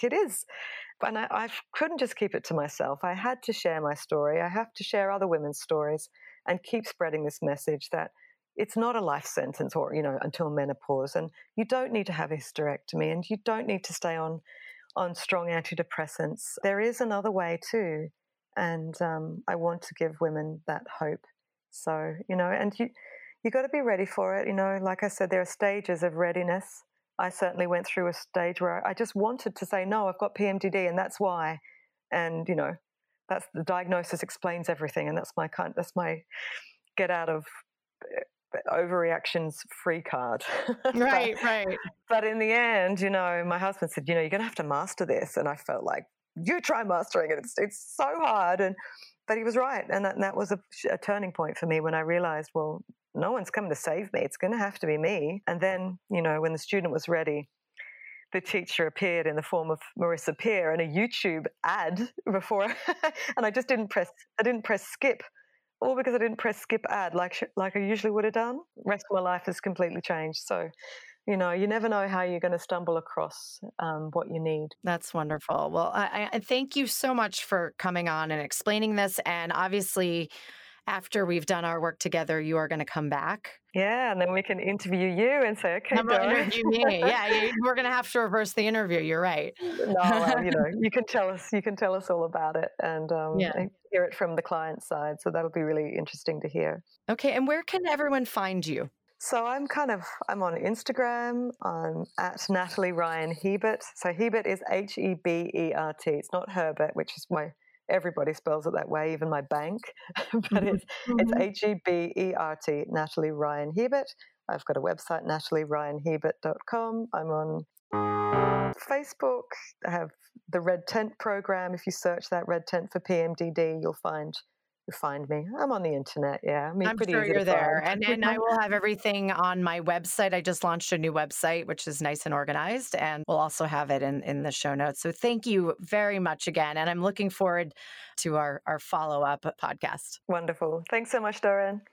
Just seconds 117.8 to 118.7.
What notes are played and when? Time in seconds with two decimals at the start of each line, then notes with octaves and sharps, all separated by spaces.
117.93 G#2 G#4
118.32 C2 G3 A4